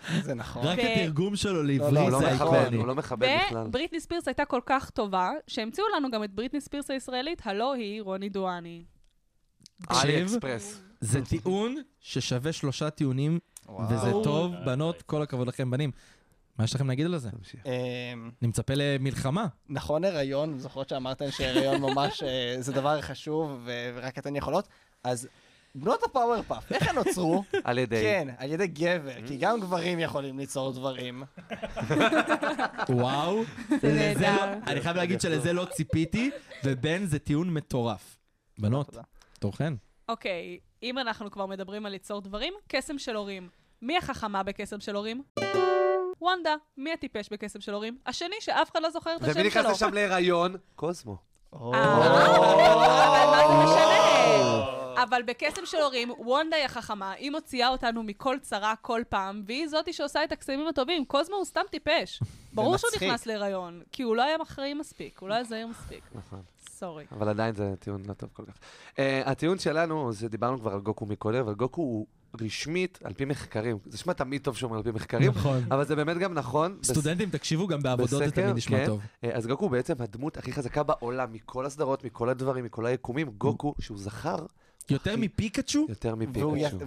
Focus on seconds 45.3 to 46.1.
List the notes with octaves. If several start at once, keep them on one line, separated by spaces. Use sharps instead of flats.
G4 D5
F#4 G4 D5